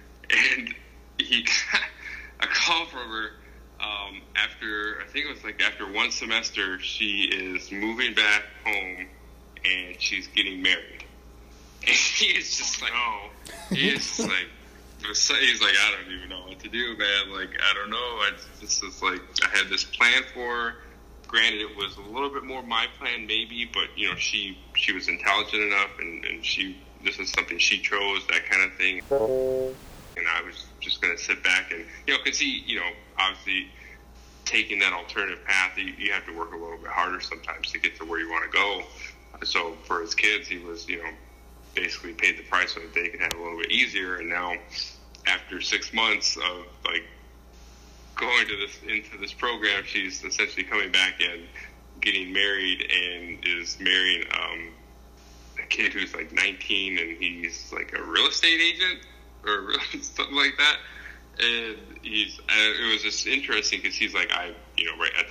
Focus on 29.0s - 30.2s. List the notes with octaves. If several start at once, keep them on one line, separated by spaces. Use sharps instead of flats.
C#3
A2
C3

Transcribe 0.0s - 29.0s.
and he got a call from her um, after I think it was like after one semester, she is moving back home and she's getting married. And he is just like, oh, he is just like, he's like, I don't even know what to do, man. Like, I don't know. I just is like, I had this plan for her. Granted, it was a little bit more my plan, maybe, but you know, she she was intelligent enough, and and she this is something she chose, that kind of thing,